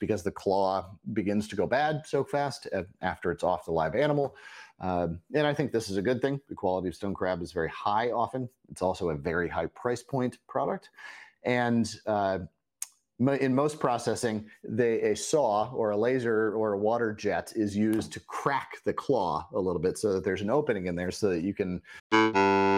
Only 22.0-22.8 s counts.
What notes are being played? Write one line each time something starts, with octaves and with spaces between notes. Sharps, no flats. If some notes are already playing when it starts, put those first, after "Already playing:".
A2
G2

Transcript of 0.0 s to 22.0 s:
because the claw begins to go bad so fast after it's off the live animal. Uh, and I think this is a good thing. The quality of stone crab is very high often. It's also a very high price point product. And uh, in most processing, they, a saw or a laser or a water jet is used to crack the claw a little bit so that there's an opening in there so that you can